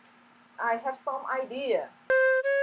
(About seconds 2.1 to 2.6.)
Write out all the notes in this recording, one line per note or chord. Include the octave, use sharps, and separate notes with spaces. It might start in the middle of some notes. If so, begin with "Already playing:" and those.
Already playing: C5
C#5